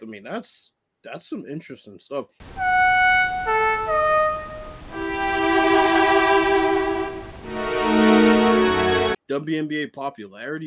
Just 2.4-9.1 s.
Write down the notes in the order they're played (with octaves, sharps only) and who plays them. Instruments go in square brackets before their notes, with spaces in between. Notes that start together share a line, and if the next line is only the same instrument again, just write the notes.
[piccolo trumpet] F#5
A4
D#5
[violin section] E4 G4
[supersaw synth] A3 D#4 F#4 A#4
F#2 A3 F#4 G#6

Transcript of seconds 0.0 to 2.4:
I mean, that's that's some interesting stuff.